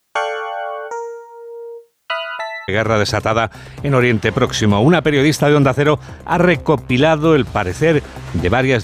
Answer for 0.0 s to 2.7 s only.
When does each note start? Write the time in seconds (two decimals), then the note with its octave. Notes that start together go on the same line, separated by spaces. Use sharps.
0.15 A4 D5 F5 G5 C#6 F#6
0.91 A#4
2.10 E5 B5 D#6 F6 F#6
2.39 E5 A5 B6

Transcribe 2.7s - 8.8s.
guerra desatada en Oriente Próximo. Una periodista de Onda Cero ha recopilado el parecer de varias